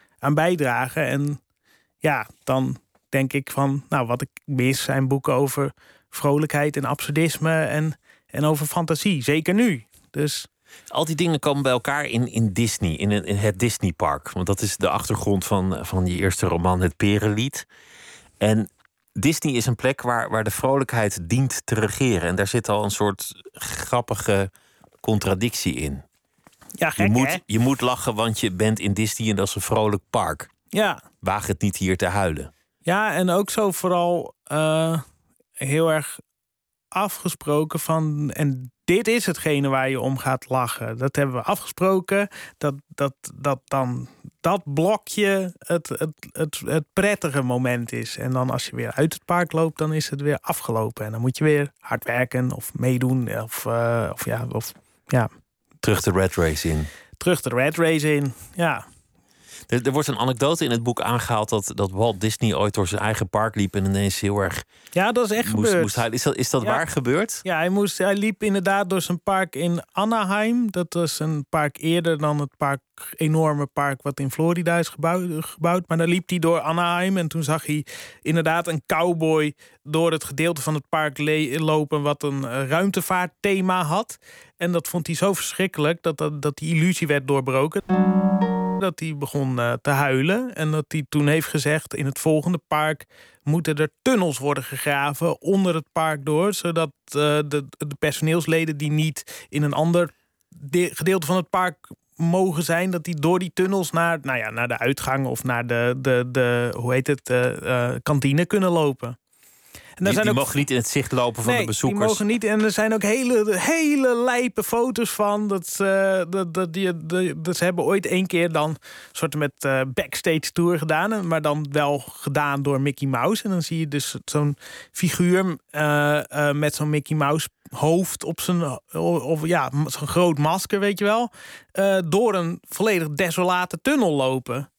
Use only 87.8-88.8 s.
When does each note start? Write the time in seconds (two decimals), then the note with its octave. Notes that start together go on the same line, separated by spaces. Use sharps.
87.89 F#3 G3 D4
88.41 A#4